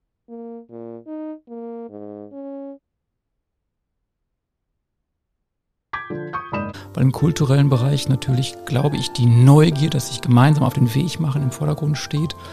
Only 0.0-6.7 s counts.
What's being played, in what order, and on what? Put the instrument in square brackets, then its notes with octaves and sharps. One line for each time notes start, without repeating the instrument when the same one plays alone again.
[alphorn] A#3
A#2
D#4
A#3
G#2
C#4
[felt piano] D6 G6 G#6 B6
D3 F3
C#6 D#6 G6
F#1 G#2 D5 B5 D#6 E7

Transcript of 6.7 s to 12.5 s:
weil im kulturellen Bereich natürlich, glaube ich, die Neugier, dass sich gemeinsam auf den Weg machen im Vordergrund steht.